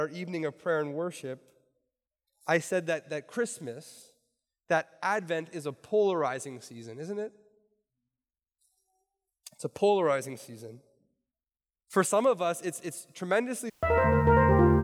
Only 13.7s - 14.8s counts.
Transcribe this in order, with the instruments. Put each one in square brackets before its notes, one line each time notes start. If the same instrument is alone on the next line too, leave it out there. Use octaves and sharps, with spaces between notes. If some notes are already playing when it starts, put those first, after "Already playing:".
[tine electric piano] E2 [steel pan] E5
[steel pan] A#4
C5
[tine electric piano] D3 A3
[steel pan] A#4
[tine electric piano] E2 [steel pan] A#4
[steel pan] C5
[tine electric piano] D3 A3 [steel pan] G4
[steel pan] F4